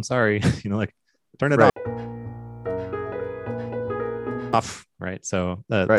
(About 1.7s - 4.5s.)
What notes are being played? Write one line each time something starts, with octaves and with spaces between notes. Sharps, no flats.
B4
A#1 A#4
A#1
F#2 A#4
G#4
F#2
B4
A#4
A#1 B4
B4
A#1 G#4
A#4
B2 G#4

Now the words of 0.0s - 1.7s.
Sorry. you know, like turn it right.